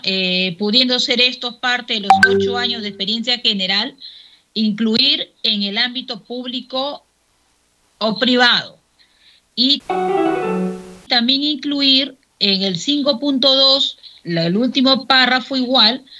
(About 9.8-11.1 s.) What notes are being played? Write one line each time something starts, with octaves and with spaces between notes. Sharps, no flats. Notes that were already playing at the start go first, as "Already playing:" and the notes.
F#2 F#4 F#5
D#3 G4 G5
E4 E5
D#3 F#4 F#5
B4
F#3 A4